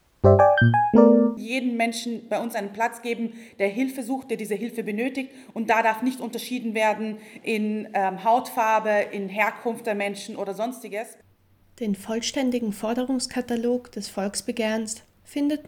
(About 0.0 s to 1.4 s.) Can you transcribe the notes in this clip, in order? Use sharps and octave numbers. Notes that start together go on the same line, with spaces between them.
G2 G4 C5 D5 E5
D5 G5 G#5
A#2 G6
G#5
A3 B3 A#4 D5